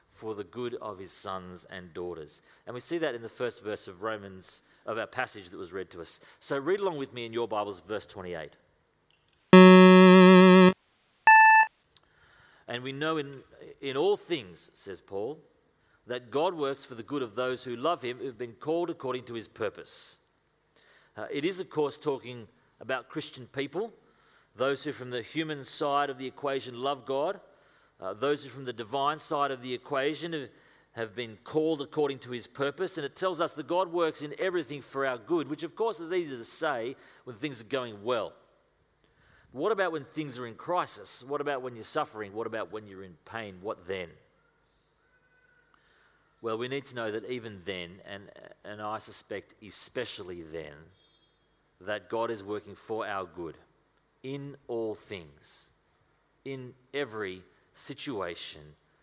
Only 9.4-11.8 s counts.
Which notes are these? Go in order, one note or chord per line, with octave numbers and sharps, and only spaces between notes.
F#3
A5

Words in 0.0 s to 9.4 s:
for the good of his sons and daughters. And we see that in the first verse of Romans, of our passage that was read to us. So read along with me in your Bibles, verse 28.